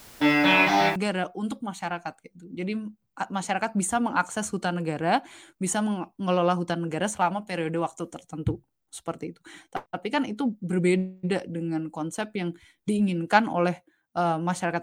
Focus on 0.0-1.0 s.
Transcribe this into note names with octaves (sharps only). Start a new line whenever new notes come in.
D3 D4
F#2 F#3
G2 G3
E3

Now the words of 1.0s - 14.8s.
negara untuk masyarakat gitu. Jadi masyarakat bisa mengakses hutan negara, bisa mengelola hutan negara selama periode waktu tertentu seperti itu. Tapi kan itu berbeda dengan konsep yang diinginkan oleh uh, masyarakat